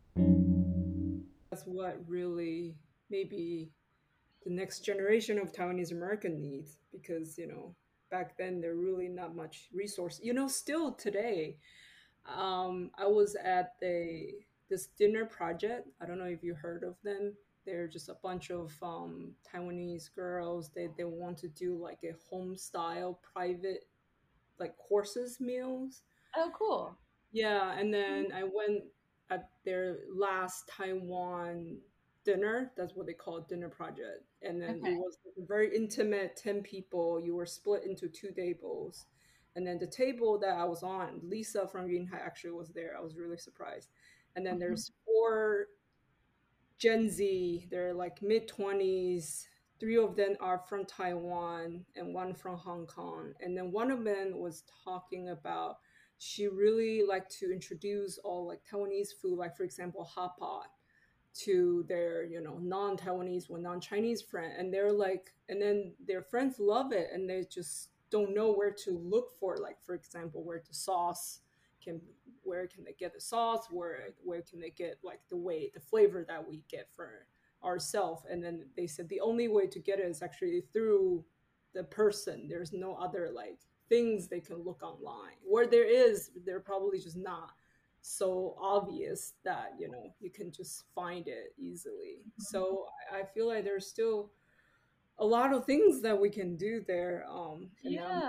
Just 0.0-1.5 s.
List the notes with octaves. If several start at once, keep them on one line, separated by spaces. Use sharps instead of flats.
F2 F3 F#3 C#4 D#4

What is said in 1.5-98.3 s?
that's what really maybe the next generation of Taiwanese American needs because, you know, back then there really not much resource. You know, still today, um, I was at the this dinner project. I don't know if you heard of them. They're just a bunch of um, Taiwanese girls. They they want to do like a home style private like courses meals. Oh, cool. Yeah, and then. I went at their last Taiwan dinner. That's what they call a dinner project. And then okay. it was very intimate, 10 people. You were split into two tables. And then the table that I was on, Lisa from Yunhai actually was there. I was really surprised. And then mm-hmm. there's four Gen Z, they're like mid 20s. Three of them are from Taiwan and one from Hong Kong. And then one of them was talking about she really liked to introduce all like Taiwanese food, like for example, hot pot to their you know non-taiwanese or non-chinese friend and they're like and then their friends love it and they just don't know where to look for like for example where the sauce can where can they get the sauce where where can they get like the way the flavor that we get for ourselves and then they said the only way to get it is actually through the person. There's no other like things they can look online. Where there is they're probably just not so obvious that you know you can just find it easily. Mm-hmm. so i feel like there's still a lot of things that we can do there. Um, and yeah.